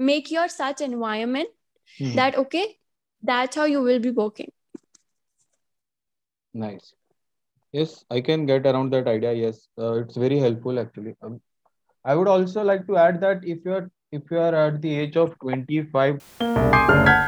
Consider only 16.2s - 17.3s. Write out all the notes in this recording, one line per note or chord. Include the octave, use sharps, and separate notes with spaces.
A#3 G7
E1 C2
G#5 C6 D6 D#6 G6 C7
F#1 D2 C#4 D4 G#4 F6
F#5 A5 F6 G6 G#6 B6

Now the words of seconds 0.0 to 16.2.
make your such environment Hmm. that okay that's how you will be working Nice. Yes, I can get around that idea. Yes, uh, it's very helpful actually. Um, I would also like to add that if you're if you are at the age of 25,